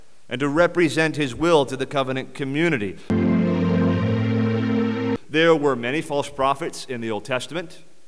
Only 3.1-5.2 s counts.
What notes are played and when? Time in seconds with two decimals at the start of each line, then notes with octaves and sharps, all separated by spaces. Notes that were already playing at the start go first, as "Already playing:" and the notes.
Already playing: G2 F3 A3 C4 C5
3.40 A#4
3.91 A2 A3 C4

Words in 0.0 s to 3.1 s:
and to represent his will to the covenant community.